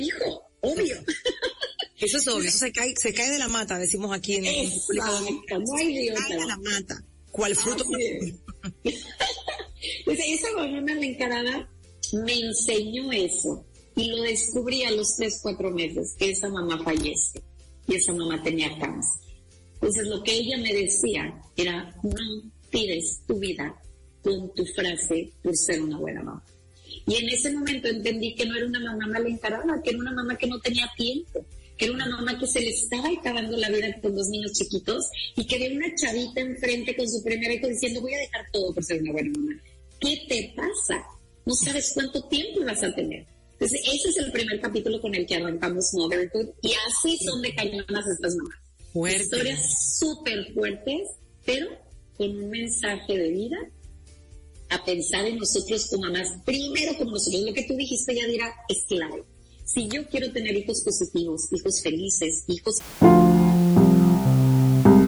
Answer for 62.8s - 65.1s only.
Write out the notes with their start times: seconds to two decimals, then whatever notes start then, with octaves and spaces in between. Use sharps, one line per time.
63.01 D2 F3 F4
63.76 C2
64.25 C3
64.85 C2 G#3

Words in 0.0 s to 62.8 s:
hijo. Obvio. Eso es obvio, eso se cae, se cae de la mata, decimos aquí en el hay Cae de la mata. ¿Cuál fruto? pues esa mamá la encarada me enseñó eso y lo descubrí a los tres, cuatro meses que esa mamá fallece. y esa mamá tenía cáncer. Entonces lo que ella me decía era, no tires tu vida con tu frase por ser una buena mamá. Y en ese momento entendí que no era una mamá mal encarada, que era una mamá que no tenía tiempo, que era una mamá que se le estaba acabando la vida con dos niños chiquitos y que había una chavita enfrente con su primer hijo diciendo voy a dejar todo por ser una buena mamá. ¿Qué te pasa? No sabes cuánto tiempo vas a tener. Entonces, ese es el primer capítulo con el que arrancamos Motherhood y así son de cañonas estas mamás. Historias súper fuertes, pero con un mensaje de vida a pensar en nosotros como mamás, primero como nosotros. Lo que tú dijiste, ya dirá, es clave. Si yo quiero tener hijos positivos, hijos felices, hijos